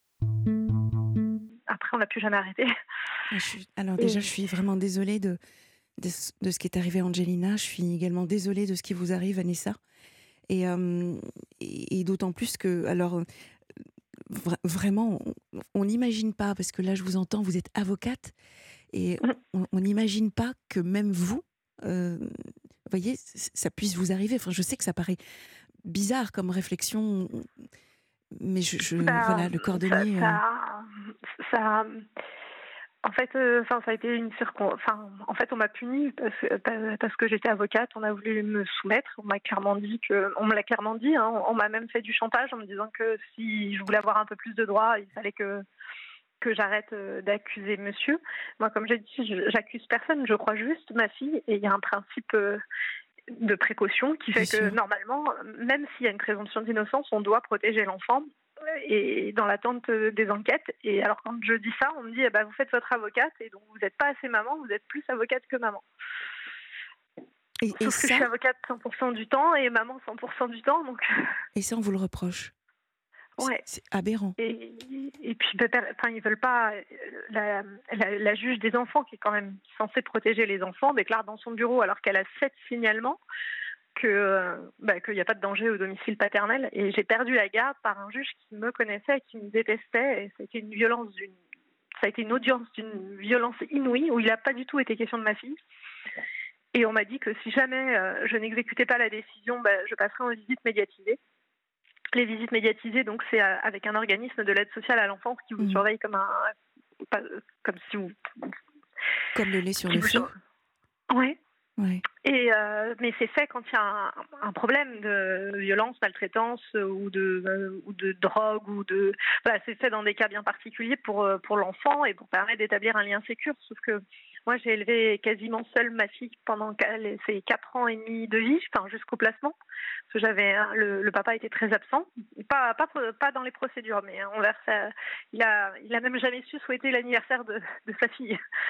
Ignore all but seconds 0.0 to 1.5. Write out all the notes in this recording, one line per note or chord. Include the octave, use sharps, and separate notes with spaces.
A2
A3
A2
A2
A3